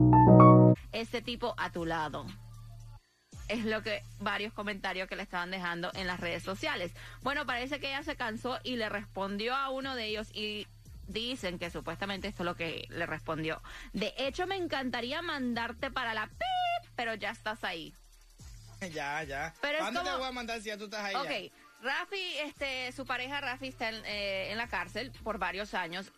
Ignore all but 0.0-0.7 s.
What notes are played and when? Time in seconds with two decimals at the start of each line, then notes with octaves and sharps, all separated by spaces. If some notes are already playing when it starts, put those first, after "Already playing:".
Already playing: B1
0.13 A5
0.27 B2 F#3 B3 D#4
0.40 C#6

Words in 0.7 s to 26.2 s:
ese tipo a tu lado. Es lo que varios comentarios que le estaban dejando en las redes sociales. Bueno, parece que ella se cansó y le respondió a uno de ellos y dicen que supuestamente esto es lo que le respondió. De hecho, me encantaría mandarte para la pip, pero ya estás ahí. Ya, ya. Pero es ¿Cuándo te voy a mandar si ya tú estás ahí? ya? Ok, Rafi, este, su pareja Rafi está en, eh, en la cárcel por varios años.